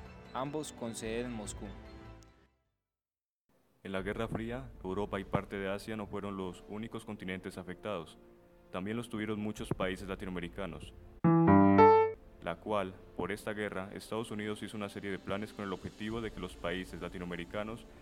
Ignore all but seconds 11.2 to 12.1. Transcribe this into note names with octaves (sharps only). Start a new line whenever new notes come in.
E3
G2
A4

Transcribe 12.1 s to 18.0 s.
la cual, por esta guerra, Estados Unidos hizo una serie de planes con el objetivo de que los países latinoamericanos